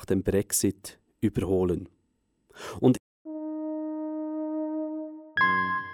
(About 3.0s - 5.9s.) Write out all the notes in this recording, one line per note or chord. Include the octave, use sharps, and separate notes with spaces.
D#4
F#2 C6 G#6